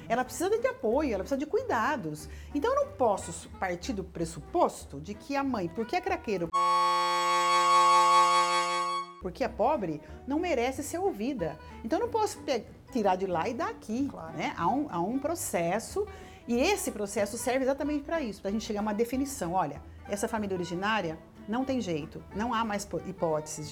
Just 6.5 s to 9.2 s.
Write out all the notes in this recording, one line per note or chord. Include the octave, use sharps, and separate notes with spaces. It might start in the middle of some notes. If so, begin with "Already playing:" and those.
F3 C#6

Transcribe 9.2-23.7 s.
porque é pobre, não merece ser ouvida. Então eu não posso tirar de lá e dar aqui. Claro. Né? Há, um, há um processo e esse processo serve exatamente para isso, para a gente chegar a uma definição. Olha, essa família originária não tem jeito, não há mais hipóteses.